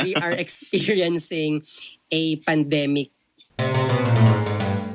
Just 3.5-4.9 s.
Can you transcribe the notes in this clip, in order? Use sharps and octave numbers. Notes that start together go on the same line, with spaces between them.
C3
C3
B2
A#2
A2
G#2
G#2
G2